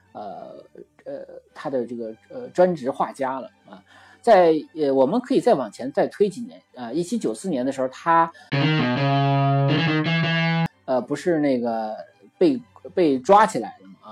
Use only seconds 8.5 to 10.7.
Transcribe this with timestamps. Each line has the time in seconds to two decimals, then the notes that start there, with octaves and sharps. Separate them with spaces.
8.53 C#3
8.61 D#3
8.79 B2
8.97 C#3
9.69 D#3
9.78 E3
9.88 D#3
10.06 E3
10.24 E3